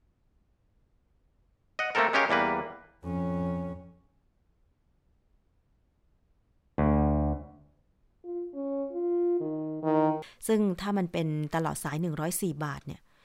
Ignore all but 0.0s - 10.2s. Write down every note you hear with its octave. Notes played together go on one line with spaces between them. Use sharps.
D#5 F#5
A3 A#3 C4 A4 A#4
G#3 C#4 G4 A#4 F5
E2 G3 A#3 B4
F2 C#4
D2
F4
C#4
F4
D#3
D#3 E3